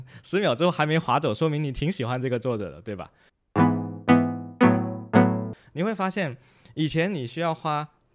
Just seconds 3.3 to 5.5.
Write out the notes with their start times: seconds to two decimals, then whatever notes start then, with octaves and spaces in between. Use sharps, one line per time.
3.56 G#2 E3 B3
4.08 G#2 E3 B3
4.61 A2 F#3 B3
5.13 A2 F#3 B3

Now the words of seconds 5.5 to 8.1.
你会发现，以前你需要花